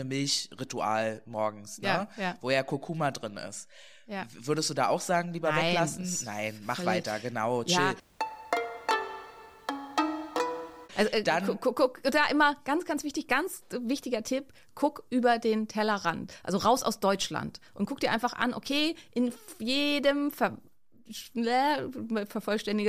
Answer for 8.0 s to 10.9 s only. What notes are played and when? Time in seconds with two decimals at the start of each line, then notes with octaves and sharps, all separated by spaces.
8.21 A5
8.53 A#4 F5
8.89 G4 A4 A5
9.69 C#4
9.98 D#4 E4 A5
10.36 E3 G4 B4